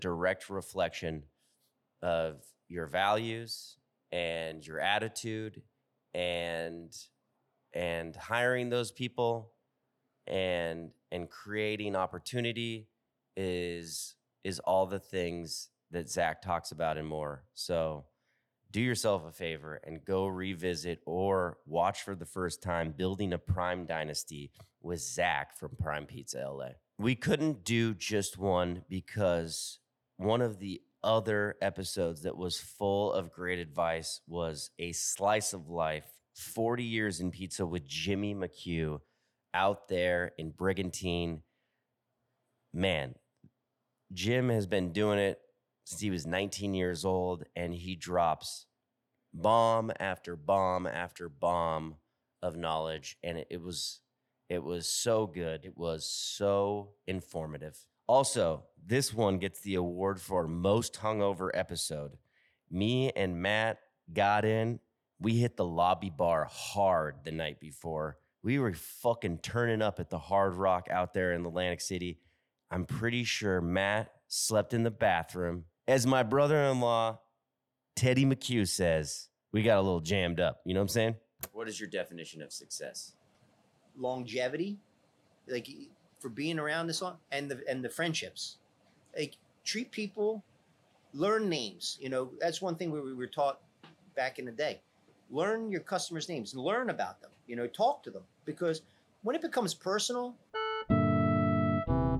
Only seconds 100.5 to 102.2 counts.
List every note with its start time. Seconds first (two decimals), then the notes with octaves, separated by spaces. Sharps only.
100.54 A4 F#6
100.90 G2 A#2 D3 E5
101.87 D#1 C3 E3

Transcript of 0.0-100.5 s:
direct reflection of your values and your attitude and and hiring those people and and creating opportunity is is all the things that Zach talks about and more. So do yourself a favor and go revisit or watch for the first time Building a Prime Dynasty with Zach from Prime Pizza LA. We couldn't do just one because one of the other episodes that was full of great advice was a slice of life 40 years in pizza with Jimmy McHugh out there in Brigantine. Man, Jim has been doing it since he was 19 years old, and he drops bomb after bomb after bomb of knowledge, and it, it was it was so good. It was so informative. Also, this one gets the award for most hungover episode. Me and Matt got in. We hit the lobby bar hard the night before. We were fucking turning up at the Hard Rock out there in Atlantic City. I'm pretty sure Matt slept in the bathroom. As my brother in law, Teddy McHugh, says, we got a little jammed up. You know what I'm saying? What is your definition of success? longevity, like for being around this long, and the and the friendships. Like treat people, learn names. You know, that's one thing we were taught back in the day. Learn your customers' names, learn about them. You know, talk to them because when it becomes personal,